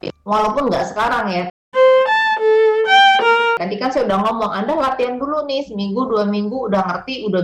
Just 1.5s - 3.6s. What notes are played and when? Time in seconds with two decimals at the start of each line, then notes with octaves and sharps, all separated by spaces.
1.75 C5
2.08 A5
2.39 A4
2.87 G5
3.22 A#4